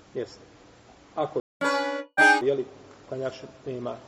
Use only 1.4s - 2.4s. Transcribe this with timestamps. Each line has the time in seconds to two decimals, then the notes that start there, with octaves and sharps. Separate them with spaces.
1.61 C#4 D4 B4
2.18 D4 D#4 G#4 G5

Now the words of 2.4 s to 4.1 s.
jeli, klanjač nema